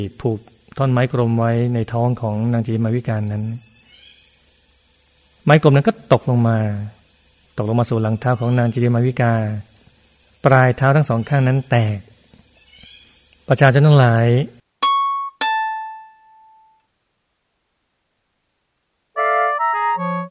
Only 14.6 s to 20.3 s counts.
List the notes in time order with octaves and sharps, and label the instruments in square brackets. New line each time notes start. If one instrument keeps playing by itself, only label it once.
[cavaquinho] C#6
A5
[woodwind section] A4 E5 F5 [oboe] D5
[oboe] E5 [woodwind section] A#5
[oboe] G#4
[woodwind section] F3 [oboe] C#5